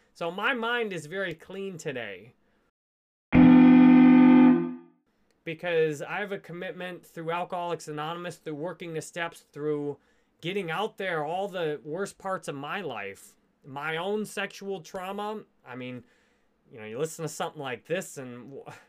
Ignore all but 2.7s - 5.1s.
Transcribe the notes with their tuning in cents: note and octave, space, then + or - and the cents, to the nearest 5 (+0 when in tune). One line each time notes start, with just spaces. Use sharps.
F3 -20 B3 +40 D4 +35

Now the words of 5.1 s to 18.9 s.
because I have a commitment through Alcoholics Anonymous, through working the steps, through getting out there all the worst parts of my life, my own sexual trauma. I mean, you know, you listen to something like this and